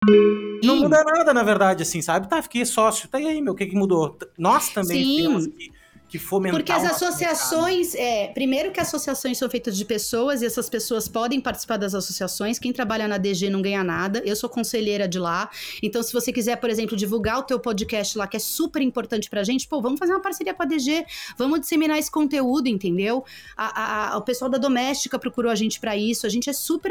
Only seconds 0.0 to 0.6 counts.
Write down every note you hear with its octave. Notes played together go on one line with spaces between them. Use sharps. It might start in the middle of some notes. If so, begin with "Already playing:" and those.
G#3
G#4
E4